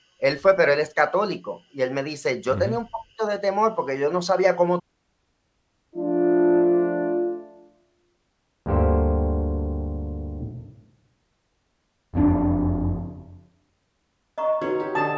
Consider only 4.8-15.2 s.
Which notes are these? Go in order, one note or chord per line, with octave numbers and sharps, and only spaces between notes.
F3 A3 D4 F4
D2 G2 A#3 G4 A4 C5
F#1 F2 B2 D4
D#5 A#5 C#6
D#4 F#4 B4 C#5 F#5
G4
D3 D#5 A5 D#6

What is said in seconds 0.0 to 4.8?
él fue, pero él es católico. Y él me dice, yo tenía un poquito de temor porque yo no sabía cómo